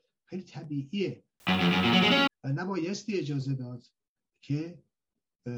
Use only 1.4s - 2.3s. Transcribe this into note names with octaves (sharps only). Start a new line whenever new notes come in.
F#2
F2
F#2
A#2
F#3
G#3
C#4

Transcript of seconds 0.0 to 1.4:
خیلی طبیعیه